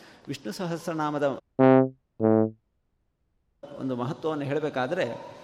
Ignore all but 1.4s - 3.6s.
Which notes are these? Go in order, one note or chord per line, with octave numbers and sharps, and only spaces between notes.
C3
A2